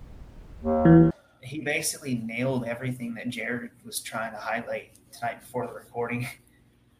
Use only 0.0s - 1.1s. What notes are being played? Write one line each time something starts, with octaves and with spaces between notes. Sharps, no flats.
D#2
E3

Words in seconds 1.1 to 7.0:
he basically nailed everything that Jared was trying to highlight tonight before the recording.